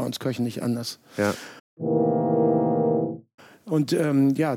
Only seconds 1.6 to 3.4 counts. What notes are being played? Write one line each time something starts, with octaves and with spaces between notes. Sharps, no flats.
A2 C3 D#3 E3 A#3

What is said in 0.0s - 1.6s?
uns Köchen nicht anders. Ja.